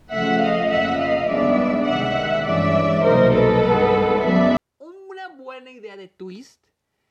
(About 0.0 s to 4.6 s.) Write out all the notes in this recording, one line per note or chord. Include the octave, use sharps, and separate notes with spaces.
C#3 F3 A3 E5 F#5
D#5 F5
F2 C#3 F3 A#3 E5 F#5
D#5 F5
G2 D#3 G#3 B3 D4 D5 E5
C#2 C3 D#3 G#3 E5 F#5
G2 E3 G#3 C#4 D5 E5
C2 B2 F#3 A#3 D#4 A#4 C5
A4 B4
G2 D#3 G#3 B3
F#2 D#3 G#3 B3 D5 E5